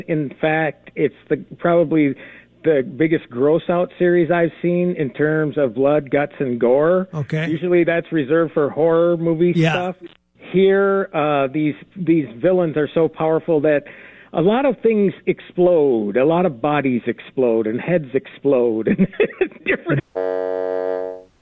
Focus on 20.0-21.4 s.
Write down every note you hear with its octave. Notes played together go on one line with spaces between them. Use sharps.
F#2